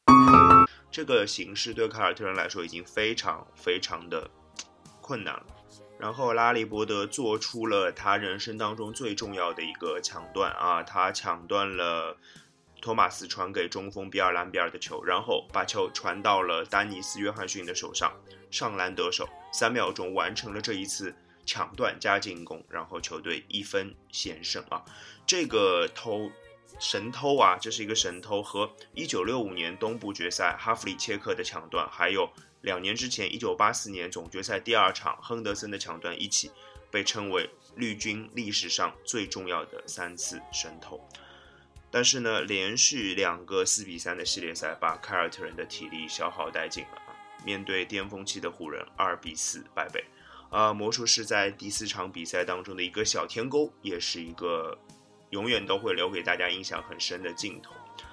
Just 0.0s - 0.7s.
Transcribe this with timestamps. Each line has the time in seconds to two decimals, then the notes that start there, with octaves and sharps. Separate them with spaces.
0.08 C3 C#6 D#6
0.28 D#6
0.33 F2 D6 E6
0.50 E6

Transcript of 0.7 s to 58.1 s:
这个形势对凯尔特人来说已经非常非常的困难了。然后拉里伯德做出了他人生当中最重要的一个抢断啊，他抢断了托马斯传给中锋比尔兰比尔的球，然后把球传到了丹尼斯约翰逊的手上，上篮得手，三秒钟完成了这一次抢断加进攻，然后球队一分险胜啊，这个偷。神偷啊，这是一个神偷，和一九六五年东部决赛哈弗里切克的抢断，还有两年之前一九八四年总决赛第二场亨德森的抢断一起，被称为绿军历史上最重要的三次神偷。但是呢，连续两个四比三的系列赛把凯尔特人的体力消耗殆尽了！面对巅峰期的湖人，二比四败北。啊，魔术师在第四场比赛当中的一个小天钩，也是一个。永远都会留给大家印象很深的镜头。